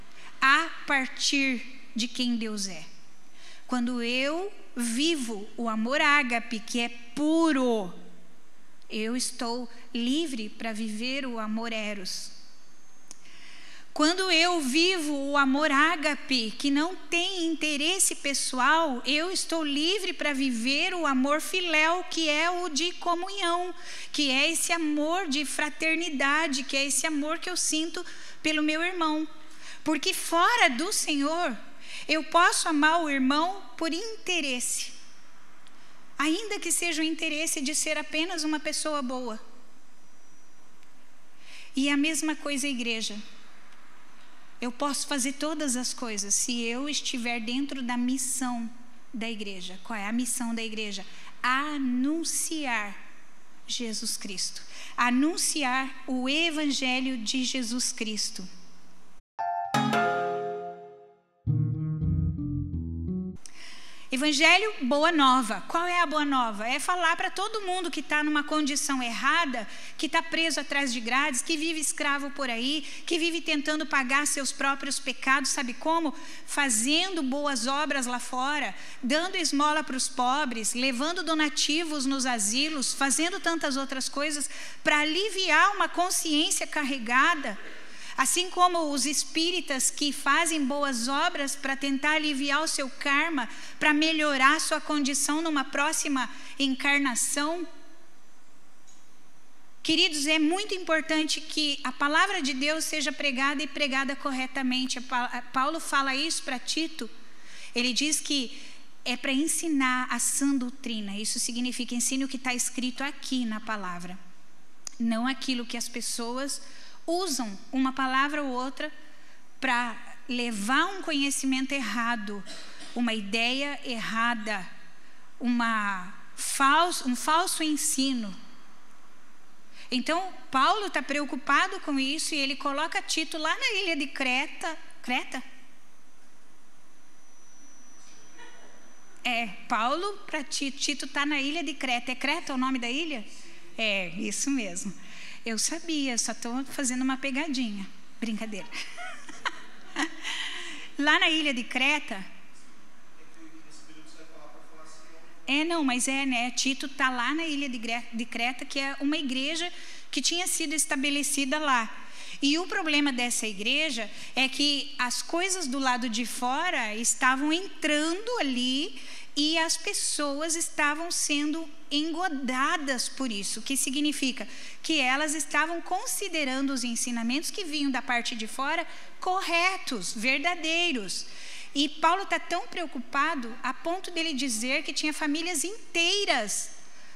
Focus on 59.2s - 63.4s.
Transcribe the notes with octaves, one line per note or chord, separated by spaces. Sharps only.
F5 G5 A5
C#3 A3 C4 G#4
F3 G#4 C5
A#2 D3 D#3
D#3
B1 F2 D#3
F1 D4
E2
F#3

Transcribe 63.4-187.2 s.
Evangelho, boa nova. Qual é a boa nova? É falar para todo mundo que está numa condição errada, que está preso atrás de grades, que vive escravo por aí, que vive tentando pagar seus próprios pecados, sabe como? Fazendo boas obras lá fora, dando esmola para os pobres, levando donativos nos asilos, fazendo tantas outras coisas para aliviar uma consciência carregada Assim como os espíritas que fazem boas obras para tentar aliviar o seu karma, para melhorar sua condição numa próxima encarnação. Queridos, é muito importante que a palavra de Deus seja pregada e pregada corretamente. Paulo fala isso para Tito. Ele diz que é para ensinar a sã doutrina. Isso significa ensine o que está escrito aqui na palavra, não aquilo que as pessoas usam uma palavra ou outra para levar um conhecimento errado, uma ideia errada, uma falso, um falso ensino. Então, Paulo está preocupado com isso e ele coloca Tito lá na ilha de Creta. Creta? É, Paulo para Tito. Tito está na ilha de Creta. É Creta o nome da ilha? É, isso mesmo. Eu sabia, só estou fazendo uma pegadinha. Brincadeira. Lá na ilha de Creta. É, não, mas é, né? Tito está lá na ilha de Creta, que é uma igreja que tinha sido estabelecida lá. E o problema dessa igreja é que as coisas do lado de fora estavam entrando ali e as pessoas estavam sendo engodadas por isso, que significa que elas estavam considerando os ensinamentos que vinham da parte de fora corretos, verdadeiros. E Paulo está tão preocupado a ponto dele dizer que tinha famílias inteiras